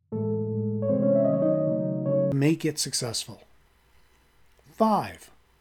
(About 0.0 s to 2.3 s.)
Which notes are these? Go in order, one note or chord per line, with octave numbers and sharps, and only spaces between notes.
A2 E3 G#3 A3 A4
A2 G#3
C#5
C3 E3 G#3 C4 C5
C#4 C#5
E5
D#5
D#3 F#3 A3 C#5
D#4 D#5
C#3 F#3 A3
C#3 F#3 A3 C#4 C#5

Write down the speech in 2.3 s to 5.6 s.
make it successful. 5.